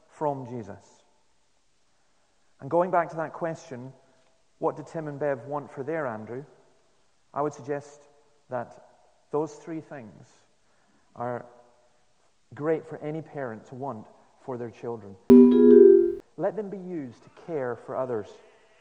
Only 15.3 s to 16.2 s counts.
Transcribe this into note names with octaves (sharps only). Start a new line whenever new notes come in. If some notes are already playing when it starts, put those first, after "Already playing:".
Already playing: B3 G4
F4 G#4
G4